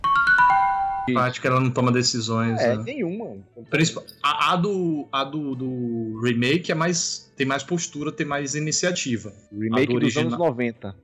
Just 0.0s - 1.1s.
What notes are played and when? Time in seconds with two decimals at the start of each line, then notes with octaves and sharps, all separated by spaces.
0.04 C#6
0.16 F6
0.27 F#6
0.38 B5
0.50 G5